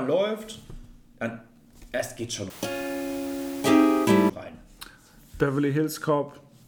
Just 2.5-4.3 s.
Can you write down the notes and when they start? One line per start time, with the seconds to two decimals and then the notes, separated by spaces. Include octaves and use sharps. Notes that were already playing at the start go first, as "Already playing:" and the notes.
2.63 C#4 F4
3.64 C4 D#4 G4 G#4 E5 G5
4.07 G#2 E3 G3 A3 E4